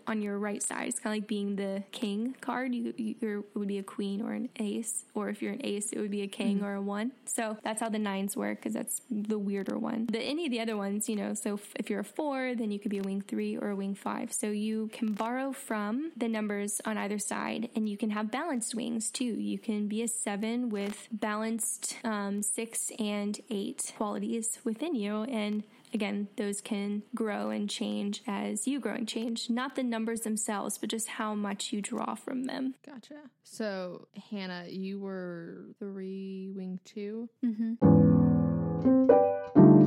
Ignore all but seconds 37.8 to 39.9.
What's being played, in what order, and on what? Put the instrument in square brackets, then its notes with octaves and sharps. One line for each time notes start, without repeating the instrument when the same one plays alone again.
[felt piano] E2 G#2 B3 C#4
C4
B4 D5 G5
D3 G3 A3 D#4 F4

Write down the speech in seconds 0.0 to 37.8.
on your right side. It's kind of like being the king card. You, you would be a queen or an ace, or if you're an ace, it would be a king mm-hmm. or a one. So that's how the nines work because that's the weirder one. The any of the other ones, you know. So if, if you're a four, then you could be a wing three or a wing five. So you can borrow from the numbers on either side, and you can have balanced wings too. You can be a seven with balanced um, six and eight qualities within you, and again, those can grow and change as you grow and change. Not the numbers themselves, but just how much you draw from them. Gotcha. So, Hannah, you were three wing 2 mm-hmm.